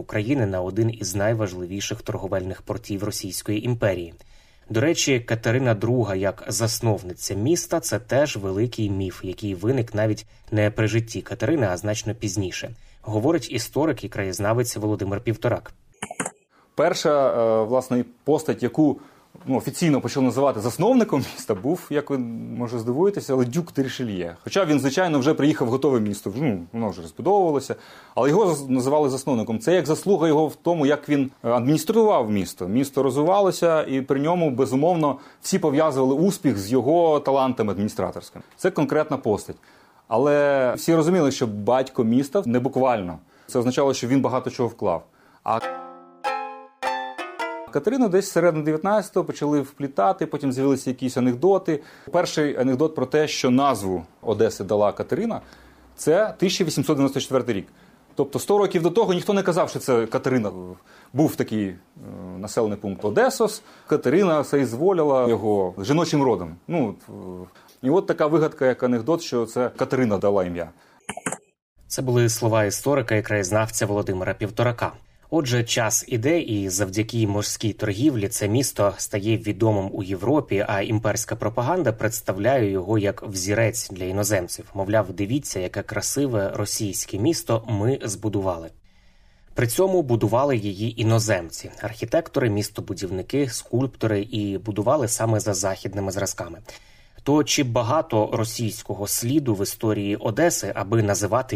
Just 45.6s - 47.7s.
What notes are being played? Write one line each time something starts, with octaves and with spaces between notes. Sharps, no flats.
F3 C4 C#4
C4 A4 C5 G#5
C4 G4 E5 A5
F4 F#4 D#5
E4 A#4